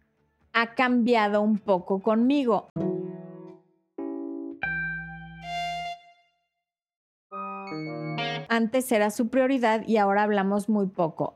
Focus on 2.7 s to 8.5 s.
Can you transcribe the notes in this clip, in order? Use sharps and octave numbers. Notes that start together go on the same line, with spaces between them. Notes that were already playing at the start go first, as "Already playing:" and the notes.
E3 F#3
C#4 E4 G4
B1 E3 G5
F5
G3 D#6
D#3 C#7
A#2 A#3
C#3 A#3 B3 C#5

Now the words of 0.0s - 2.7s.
ha cambiado un poco conmigo.